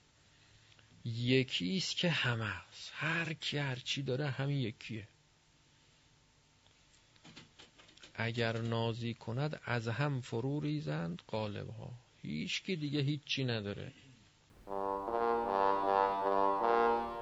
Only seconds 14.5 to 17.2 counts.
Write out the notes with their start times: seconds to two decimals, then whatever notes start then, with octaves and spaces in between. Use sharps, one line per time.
14.68 G2
15.07 A#2
15.45 G2
15.83 G2
16.22 G2
16.60 A#2